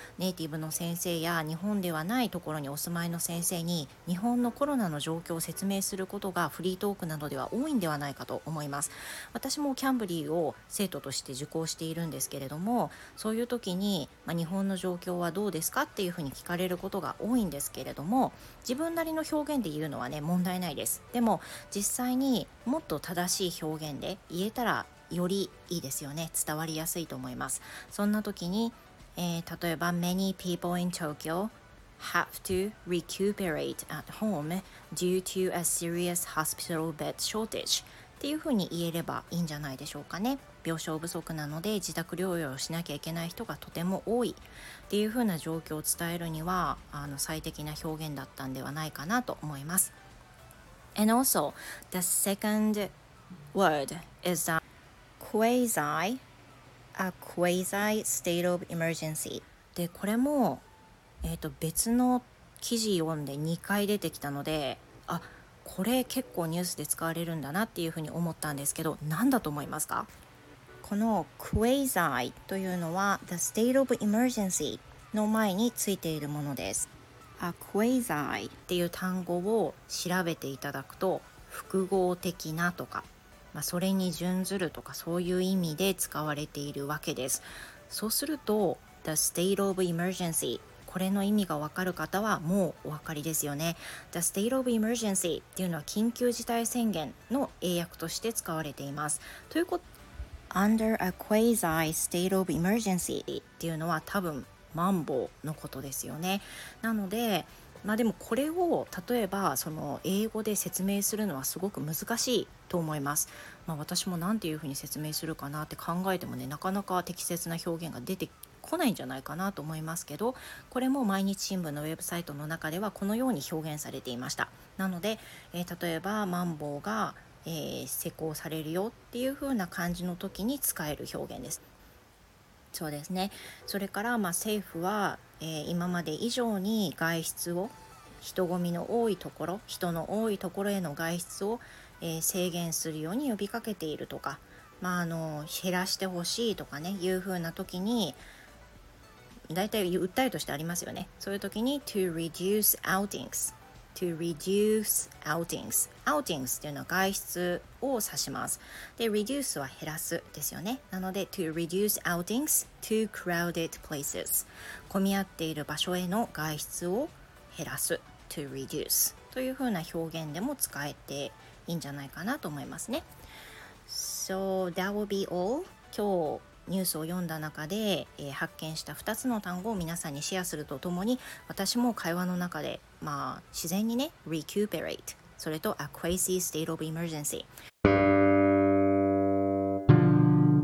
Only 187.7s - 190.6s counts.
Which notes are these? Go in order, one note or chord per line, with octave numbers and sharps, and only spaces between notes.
G2
B2 D3 F3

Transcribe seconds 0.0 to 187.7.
ネイティブの先生や日本ではないところにお住まいの先生に日本のコロナの状況を説明することがフリートークなどでは多いんではないかと思います。私もキャンブリーを生徒として受講しているんですけれどもそういう時に、まあ、日本の状況はどうですかっていうふうに聞かれることが多いんですけれども自分なりの表現で言うのはね問題ないです。でも実際にもっと正しい表現で言えたらよりいいですよね。伝わりやすいと思います。そんな時に、えー、例えば Many people in Tokyo have to recuperate at home due to a serious hospital bed shortage っ ていうふうに言えればいいんじゃないでしょうかね。病床不足なので自宅療養をしなきゃいけない人がとても多い。っていうふうな状況を伝えるにはあの最適な表現だったんではないかなと思います。And also the second word is that quasi a quasi state of emergency でこれも、えーと、別の 記事読んで2回出てきたので あこれ結構ニュースで使われるんだなっていうふうに思ったんですけど何だと思いますか？この quasi というのは the state of emergency の前についているものです。a quasi っていう単語を調べていただくと複合的なとか まあ、それに準ずるとかそういう意味で使われているわけです。そうすると The state of emergency これの意味がわかる方はもうお分かりですよね。The state of emergency っていうのは緊急事態宣言の英訳として使われています。ということ under a quasi state of emergency っていうのは多分マンボウのことですよね。なのでまあでもこれを例えばその英語で説明するのはすごく難しいと思います。まあ、私も何ていうふうに説明するかなって考えてもねなかなか適切な表現が出てこないんじゃないかなと思いますけどこれも毎日新聞のウェブサイトの中ではこのように表現されていました。なので、えー、例えばマンボウが、えー、施行されるよっていう風な感じの時に使える表現です。そうですね。それからまあ政府は、えー、今まで以上に外出を人混みの多いところ人の多いところへの外出を、えー、制限するように呼びかけているとか、まあ、あの減らしてほしいとかねいうふうな時に大体訴えとしてありますよね。そういう時に to reduce outings to reduce outings outings っていうのは外出を指します。で、reduce は減らすですよね。なので to reduce outings to crowded places 混み合っている場所への外出を 減らす to reduce というふうな表現でも使えて いいんじゃないかなと思いますね。So that will be all 今日ニュースを読んだ中で、えー、発見した2つの単語を皆さんにシェアするとともに私も会話の中で、まあ、自然にね recuperate それと a crazy state of emergency